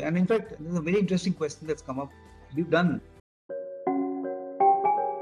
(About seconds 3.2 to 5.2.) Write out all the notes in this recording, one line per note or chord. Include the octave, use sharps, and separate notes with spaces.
F#4 A#4 C#5
C#4 F#4 F#5
F#4 A#4 C#5
F4 G4 G5
G#4 G#5
A#4 C#5